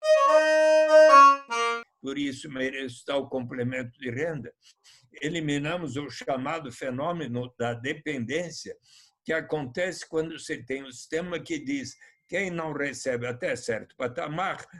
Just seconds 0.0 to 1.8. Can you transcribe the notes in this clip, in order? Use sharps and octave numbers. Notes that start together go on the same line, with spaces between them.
D#5
C#5
D#4 D#5
D#4 D#5
C#4 C#5
A#3 A#4